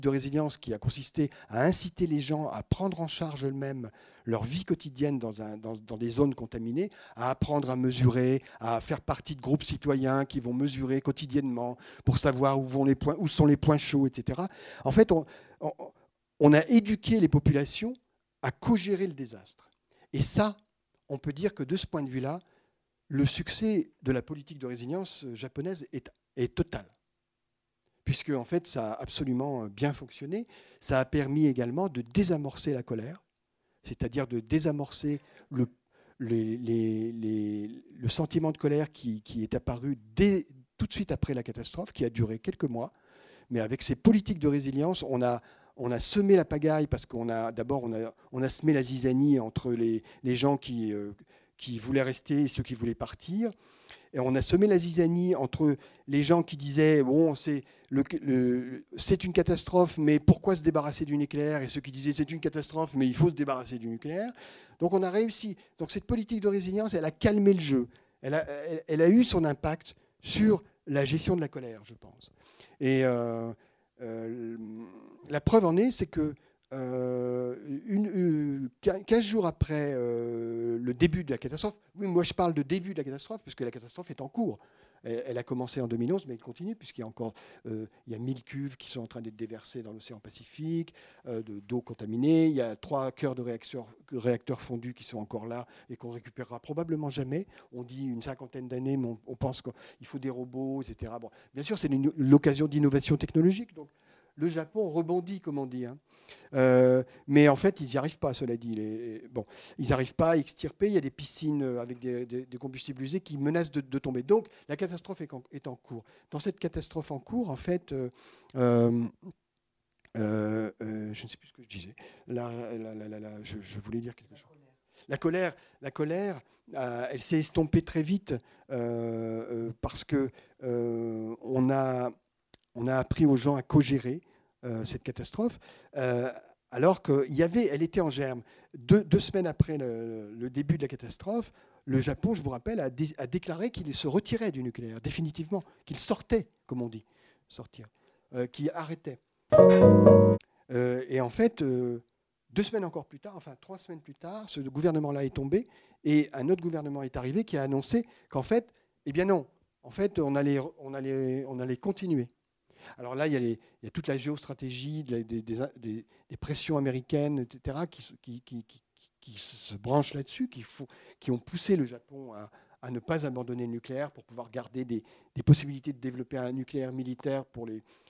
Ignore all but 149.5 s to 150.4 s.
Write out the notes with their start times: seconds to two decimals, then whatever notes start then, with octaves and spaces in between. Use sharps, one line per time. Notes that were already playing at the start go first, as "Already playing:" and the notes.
149.52 D#5
149.58 F#3 A#4 C#5
149.81 G#2 B4 D#5
150.06 G#2 A#4 C#5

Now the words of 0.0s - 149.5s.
de résilience qui a consisté à inciter les gens à prendre en charge eux-mêmes leur vie quotidienne dans, des zones contaminées, à apprendre à mesurer, à faire partie de groupes citoyens qui vont mesurer quotidiennement pour savoir où, sont les points chauds, etc. En fait, on, a éduqué les populations à co-gérer le désastre. Et ça, on peut dire que de ce point de vue-là, le succès de la politique de résilience japonaise est total puisque en fait ça a absolument bien fonctionné. Ça a permis également de désamorcer la colère, c'est-à-dire de désamorcer le, sentiment de colère qui, est apparu tout de suite après la catastrophe, qui a duré quelques mois. Mais avec ces politiques de résilience, on a, semé la pagaille parce qu'on a d'abord on a, semé la zizanie entre les, les gens qui, euh, qui voulaient rester et ceux qui voulaient partir. Et on a semé la zizanie entre les gens qui disaient bon, c'est une catastrophe, mais pourquoi se débarrasser du nucléaire? Et ceux qui disaient c'est une catastrophe, mais il faut se débarrasser du nucléaire. Donc on a réussi. Donc cette politique de résilience, elle a calmé le jeu. Elle a, elle, a eu son impact sur la gestion de la colère, je pense. Et euh, euh, la preuve en est, c'est que euh, une, 15 jours après euh, le début de la catastrophe, oui, moi je parle de début de la catastrophe, puisque la catastrophe est en cours. Elle, a commencé en 2011, mais elle continue, puisqu'il y a encore euh, il y a 1000 cuves qui sont en train d'être déversées dans l'océan Pacifique, d'eau contaminée. Il y a trois cœurs de réacteurs, réacteurs, fondus qui sont encore là et qu'on récupérera probablement jamais. On dit une cinquantaine d'années, mais on, pense qu'il faut des robots, etc. Bien sûr, c'est l'occasion d'innovation technologique. Le Japon rebondit, comme on dit. Hein. Euh, mais en fait, ils n'y arrivent pas, cela dit. bon, ils n'arrivent pas à extirper. Il y a des piscines euh, avec des, combustibles usés qui menacent de, tomber. Donc, la catastrophe est en, cours. Dans cette catastrophe en cours, en fait, euh, je ne sais plus ce que je disais. je, voulais dire quelque chose. La colère, la colère elle s'est estompée très vite parce que on a on a appris aux gens à co-gérer euh, cette catastrophe, euh, alors qu'il y avait, elle était en germe. Deux, semaines après le, début de la catastrophe, le Japon, je vous rappelle, a, déclaré qu'il se retirait du nucléaire, définitivement, qu'il sortait, comme on dit, sortir, euh, qu'il arrêtait.